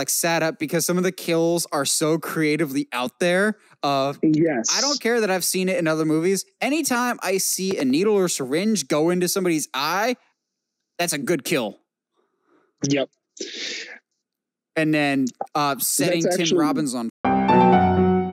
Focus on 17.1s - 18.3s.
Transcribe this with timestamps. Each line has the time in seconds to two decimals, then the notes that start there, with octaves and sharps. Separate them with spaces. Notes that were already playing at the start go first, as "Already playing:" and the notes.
17.25 C2 G5
17.48 B2 F#3 A5
17.60 G5
17.72 F#2 F#5
17.97 F#3